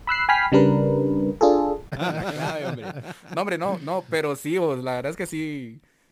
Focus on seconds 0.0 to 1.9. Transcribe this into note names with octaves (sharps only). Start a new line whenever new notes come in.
B5 E6 F#6 C7
G5 G#5 B5 F6 B6 C7
C#3 G3 D4 A#4 B4
D4 F4 G#4 A4